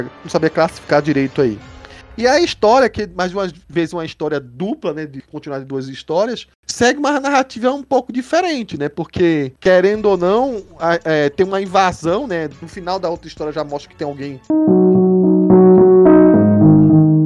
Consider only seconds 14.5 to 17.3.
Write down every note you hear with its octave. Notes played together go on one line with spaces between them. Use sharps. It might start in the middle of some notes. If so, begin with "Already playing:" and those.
Already playing: D#4
F#3
F#3
D#4
F#3
F#3
D#4
G#2
D#3
D#3